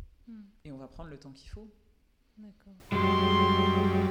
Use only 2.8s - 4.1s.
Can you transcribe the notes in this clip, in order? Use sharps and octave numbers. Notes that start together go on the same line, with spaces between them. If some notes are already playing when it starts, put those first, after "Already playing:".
F#2 G3 G#3 C6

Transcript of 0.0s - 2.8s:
Mhm. Et on va prendre le temps qu'il faut. D'accord.